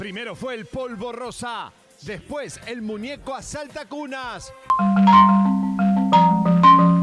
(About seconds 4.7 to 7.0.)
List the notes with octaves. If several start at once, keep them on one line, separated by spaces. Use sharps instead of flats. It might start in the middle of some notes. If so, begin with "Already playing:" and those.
Already playing: C6
G3
G3
A#5
G3 C6
G3
C4
C4
G3
C4
F3 A#5
G#3
F3
C#4 C6
F3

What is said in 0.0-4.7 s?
Primero fue el polvo rosa, después el muñeco asalta cunas.